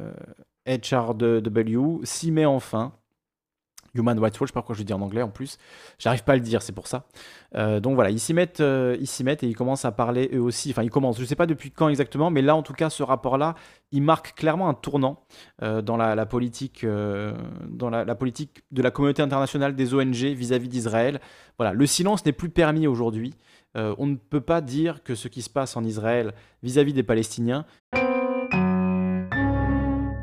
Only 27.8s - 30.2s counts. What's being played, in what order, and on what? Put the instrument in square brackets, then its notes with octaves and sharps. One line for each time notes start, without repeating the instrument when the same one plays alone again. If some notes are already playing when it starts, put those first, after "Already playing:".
[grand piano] B3 C4 D7
F#2 D#7
[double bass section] C2 G#2 C#4 [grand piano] A6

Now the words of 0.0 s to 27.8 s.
HRW s'y met enfin Human Rights Watch, je sais pas pourquoi je dis en anglais en plus. J'arrive pas à le dire, c'est pour ça. Euh, donc voilà, ils s'y mettent, euh, ils s'y mettent et ils commencent à parler eux aussi. Enfin, ils commencent. Je sais pas depuis quand exactement, mais là, en tout cas, ce rapport-là, il marque clairement un tournant euh, dans la, politique, dans la, politique de la communauté internationale des ONG vis-à-vis d'Israël. Voilà, le silence n'est plus permis aujourd'hui. on ne peut pas dire que ce qui se passe en Israël vis-à-vis -vis des Palestiniens